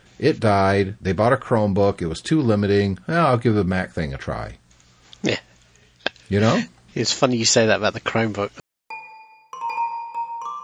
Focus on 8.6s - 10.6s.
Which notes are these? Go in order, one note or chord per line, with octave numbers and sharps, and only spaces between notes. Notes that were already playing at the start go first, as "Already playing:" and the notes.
A5
C6
A#5
A5
A#5
A#5
C6
D6